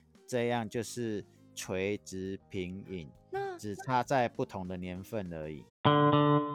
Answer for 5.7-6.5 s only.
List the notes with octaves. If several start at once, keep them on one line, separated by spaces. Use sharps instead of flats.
D3
D3